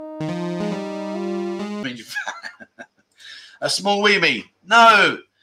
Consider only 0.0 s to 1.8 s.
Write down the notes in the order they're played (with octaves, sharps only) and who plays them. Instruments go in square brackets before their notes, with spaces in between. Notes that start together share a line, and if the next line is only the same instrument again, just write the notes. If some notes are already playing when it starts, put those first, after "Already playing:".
Already playing: [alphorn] D#4
[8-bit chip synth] D#3
F3
G#3
G3
[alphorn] F4
[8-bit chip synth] G#3